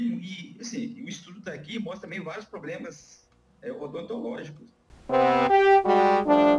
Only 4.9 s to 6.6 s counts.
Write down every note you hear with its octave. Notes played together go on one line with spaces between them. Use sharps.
C3 B3 C4
G4
G3 G#3 F#4
F3 G3 A3 D4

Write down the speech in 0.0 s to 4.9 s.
e assim, o estudo está aqui mostra também vários problemas é, odontológicos.